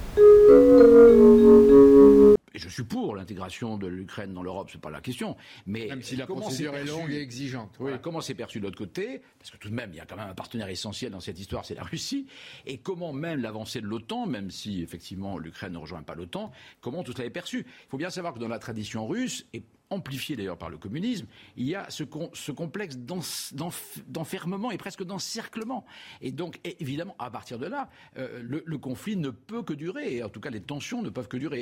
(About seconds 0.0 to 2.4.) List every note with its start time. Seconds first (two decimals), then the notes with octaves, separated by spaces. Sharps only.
0.17 F#4 G#4
0.48 C#4 B4
0.78 A#3 A#4
1.08 A#3 G#4
1.38 C#4 G#4
1.69 C#4 G#4
2.00 G#3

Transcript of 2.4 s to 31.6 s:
et je suis pour l'intégration de l'Ukraine dans l'Europe, c'est pas la question. Mais même si la procédure est, longue et exigeante. Oui. comment c'est perçu de l'autre côté Parce que tout de même, il y a quand même un partenaire essentiel dans cette histoire, c'est la Russie. Et comment même l'avancée de l'OTAN, même si effectivement l'Ukraine ne rejoint pas l'OTAN, comment tout cela est perçu? Il faut bien savoir que dans la tradition russe et amplifié d'ailleurs par le communisme, il y a ce, ce complexe d'enfermement et presque d'encerclement. Et donc, évidemment, à partir de là, euh, le, le, conflit ne peut que durer, et en tout cas les tensions ne peuvent que durer.